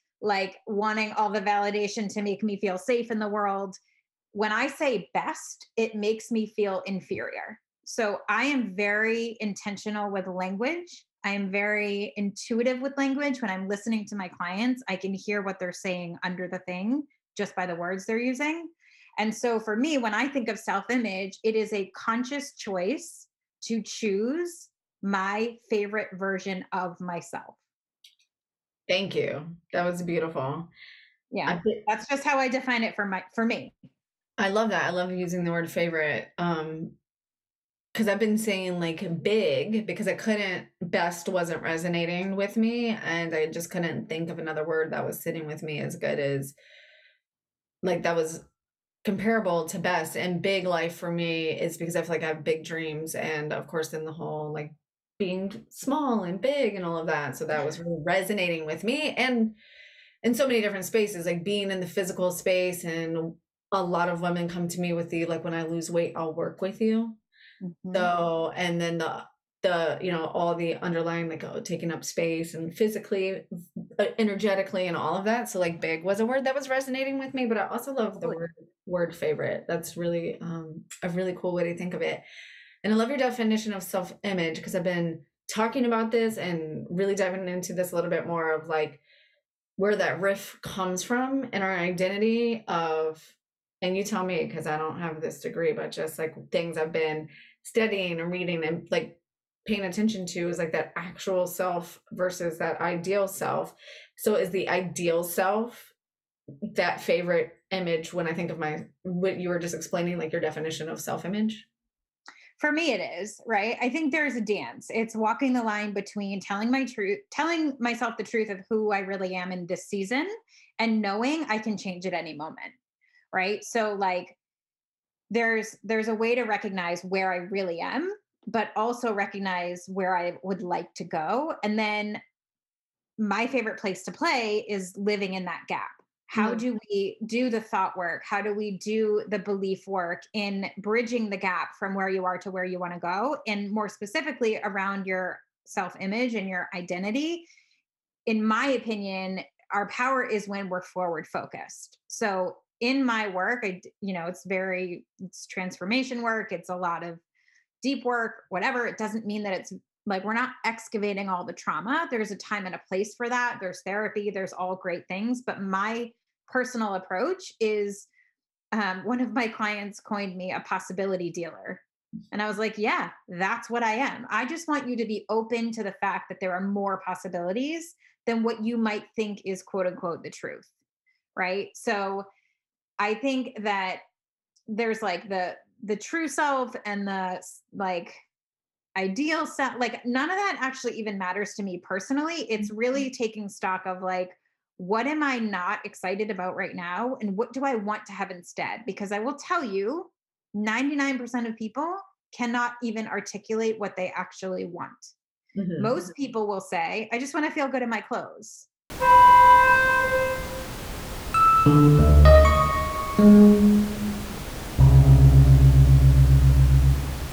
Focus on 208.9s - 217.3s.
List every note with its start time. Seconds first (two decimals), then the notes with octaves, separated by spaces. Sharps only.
209.01 C5 B5
211.34 E6
211.66 D3
211.99 D2
212.25 D#5
212.45 C#6
213.19 G#3
214.79 C2 C#3